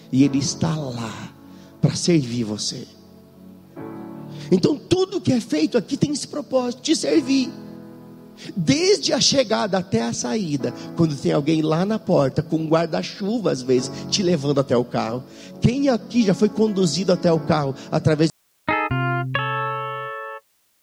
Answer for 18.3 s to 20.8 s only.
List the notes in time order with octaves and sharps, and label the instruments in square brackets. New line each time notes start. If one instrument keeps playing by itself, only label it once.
[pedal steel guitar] D#4 G#4 A4
[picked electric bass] C3 [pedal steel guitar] F4
[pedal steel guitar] A4 C#5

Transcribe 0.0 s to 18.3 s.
e ele está lá para servir você. Então tudo que é feito aqui tem esse propósito de servir. Desde a chegada até a saída, quando tem alguém lá na porta com um guarda-chuva, às vezes, te levando até o carro. Quem aqui já foi conduzido até o carro através